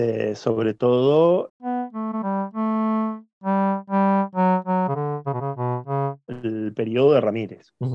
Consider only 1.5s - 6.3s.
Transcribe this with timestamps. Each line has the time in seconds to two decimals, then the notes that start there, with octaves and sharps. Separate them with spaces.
1.63 B3
1.93 A3
2.13 A3
2.23 G3
2.54 A3
3.44 G3
3.90 G3
4.35 F#3
4.65 F#3
4.88 C#3
4.95 D3
5.26 C#3
5.33 B2
5.41 C#3
5.56 B2
5.87 C#3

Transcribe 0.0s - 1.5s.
eh, sobre todo